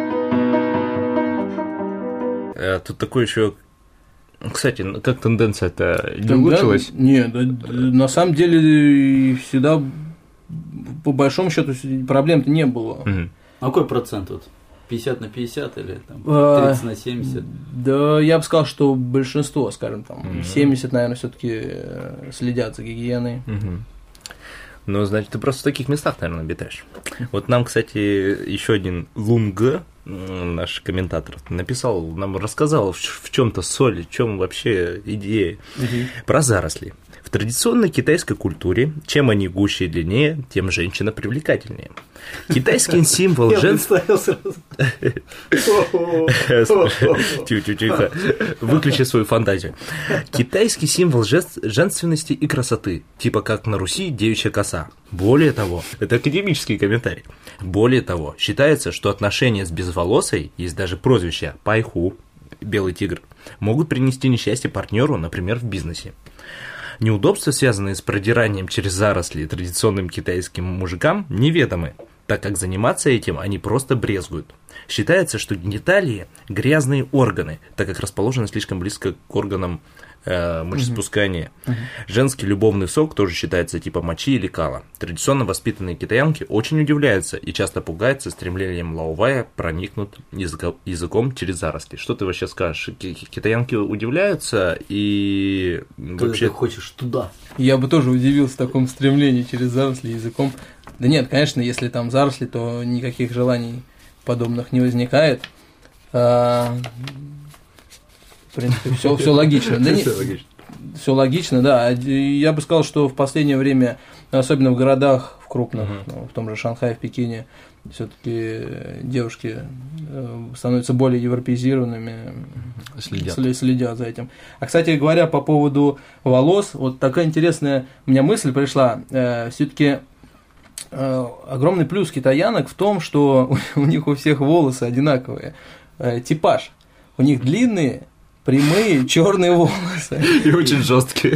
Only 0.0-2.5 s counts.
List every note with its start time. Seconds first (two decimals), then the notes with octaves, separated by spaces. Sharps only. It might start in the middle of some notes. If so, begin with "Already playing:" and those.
Already playing: B2 D#4
0.10 B3
0.31 B2
0.53 D#4
0.74 B2
0.95 B2
1.16 D#4
1.38 G3
1.58 D#4
1.79 G3
2.01 B3
2.21 B3